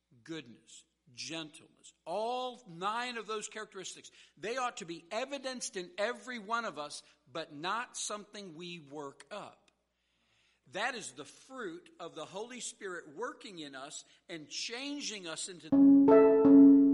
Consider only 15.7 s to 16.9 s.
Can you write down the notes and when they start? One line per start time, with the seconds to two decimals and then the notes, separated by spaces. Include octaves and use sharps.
15.72 C#4
16.08 A4 E5
16.45 C#4